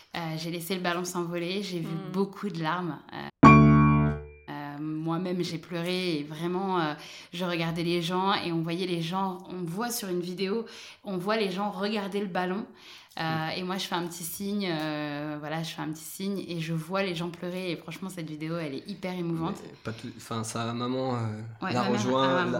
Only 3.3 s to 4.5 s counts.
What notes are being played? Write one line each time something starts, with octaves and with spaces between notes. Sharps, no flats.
D2 C#6 D7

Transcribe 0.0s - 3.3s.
J'ai laissé le ballon s'envoler, j'ai vu Mm. beaucoup de larmes.